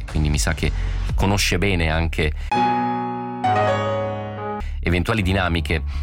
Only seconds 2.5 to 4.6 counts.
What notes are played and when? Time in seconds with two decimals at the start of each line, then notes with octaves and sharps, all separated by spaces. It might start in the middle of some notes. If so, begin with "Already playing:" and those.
2.51 B2 F#3 G#5
3.44 G#2 G#3 F#5
3.56 D#5
3.67 C#5
4.38 G#3